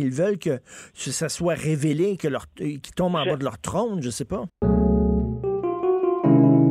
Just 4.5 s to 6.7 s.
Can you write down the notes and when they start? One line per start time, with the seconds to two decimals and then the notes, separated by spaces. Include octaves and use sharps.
4.62 C#2 B2 F#3 A3 G#4
5.44 G4
5.64 F4
5.83 F#4
6.03 F4
6.24 C3 D#3 G#3 C#4 E4
6.44 E4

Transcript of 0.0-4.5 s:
Ils veulent que ça soit révélé, que leur, qu'ils tombent en bas de leur trône, je sais pas.